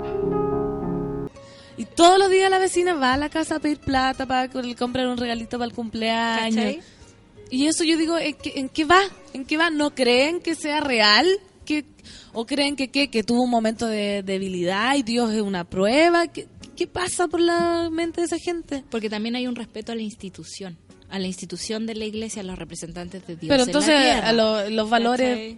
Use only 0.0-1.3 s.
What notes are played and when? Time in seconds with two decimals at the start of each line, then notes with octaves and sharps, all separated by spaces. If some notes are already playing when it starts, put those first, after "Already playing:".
Already playing: C#2 G#4
0.11 G4
0.22 C#3 F3
0.31 G#4
0.52 C#2
0.82 C#3 F3